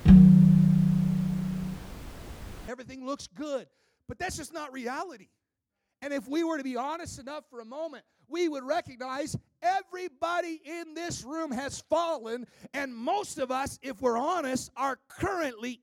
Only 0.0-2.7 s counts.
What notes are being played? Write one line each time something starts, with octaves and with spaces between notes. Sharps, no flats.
D#3 F#3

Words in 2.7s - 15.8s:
everything looks good. But that's just not reality. And if we were to be honest enough for a moment, we would recognize everybody in this room has fallen, and most of us, if we're honest, are currently